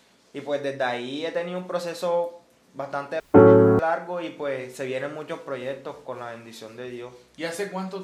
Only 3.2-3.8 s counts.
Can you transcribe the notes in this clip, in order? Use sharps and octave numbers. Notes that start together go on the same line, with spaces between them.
A2 F#3 A3 C#4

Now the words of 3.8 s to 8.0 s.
largo y pues se vienen muchos proyectos con la bendición de Dios. ¿Y hace cuánto